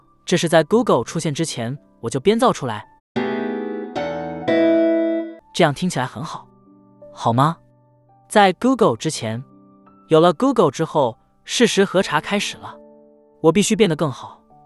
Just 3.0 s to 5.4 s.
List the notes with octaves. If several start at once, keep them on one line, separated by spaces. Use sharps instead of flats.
A3 B3 D#4 E4 G4 G#4
E2 D#4 A4 F#5
A3 E4 B4 D#5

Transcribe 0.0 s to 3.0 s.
这是在 Google 出现之前我就编造出来，